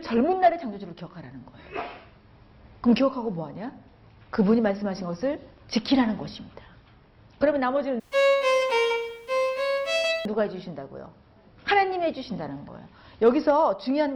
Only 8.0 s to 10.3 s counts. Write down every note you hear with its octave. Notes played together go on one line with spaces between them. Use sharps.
C#5
C5
A#4
C5
C#5
E5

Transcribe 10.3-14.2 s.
누가 해주신다고요? 하나님이 해주신다는 거예요. 여기서 중요한